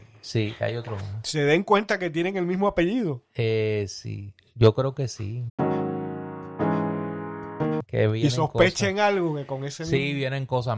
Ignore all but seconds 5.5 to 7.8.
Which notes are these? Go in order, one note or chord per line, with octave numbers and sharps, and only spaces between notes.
G#2 D#3 F#3 C#4
G#2 E3 G#3 C#4
D#3 A#3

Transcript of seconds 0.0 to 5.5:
Sí, hay otro más. se den cuenta que tienen el mismo apellido Eh, sí, yo creo que sí.